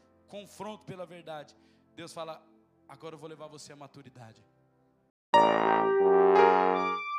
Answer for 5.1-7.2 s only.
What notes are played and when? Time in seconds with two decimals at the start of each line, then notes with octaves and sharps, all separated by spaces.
5.34 A1 D5 A#5
5.65 G4
6.01 F#2
6.36 G#4 A#4
6.73 D6